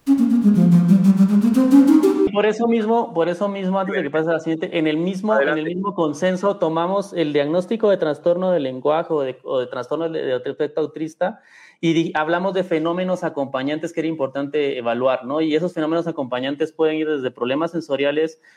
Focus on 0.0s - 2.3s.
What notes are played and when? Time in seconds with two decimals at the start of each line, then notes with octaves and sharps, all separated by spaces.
0.07 C#4
0.19 A#3
0.31 A#3
0.43 G#3
0.55 F3
0.72 F3
0.89 G3
1.04 G3
1.17 G3
1.29 G#3
1.42 A#3
1.55 C4
1.71 C#4
1.88 D#4
2.03 G4